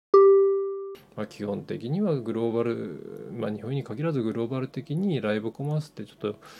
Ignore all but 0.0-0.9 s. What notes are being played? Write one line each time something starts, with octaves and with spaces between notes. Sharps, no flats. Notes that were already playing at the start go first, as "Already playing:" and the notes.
G4